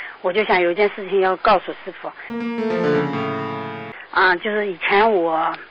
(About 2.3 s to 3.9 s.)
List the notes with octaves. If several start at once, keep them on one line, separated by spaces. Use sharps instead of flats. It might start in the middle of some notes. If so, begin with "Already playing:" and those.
Already playing: A#3
A#3
A3
F3
D3
C#3
A2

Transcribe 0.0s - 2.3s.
我就想有一件事情要告诉师傅。